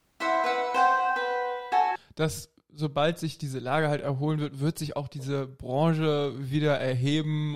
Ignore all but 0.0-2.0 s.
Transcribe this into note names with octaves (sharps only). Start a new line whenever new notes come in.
E4 C5 E5 F#5
B4 E5 F#5
C5 F#5 G5
B4
F#4 A4 G#5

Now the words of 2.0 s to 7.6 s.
dass sobald sich diese Lage halt erholen wird, wird sich auch diese Branche wieder erheben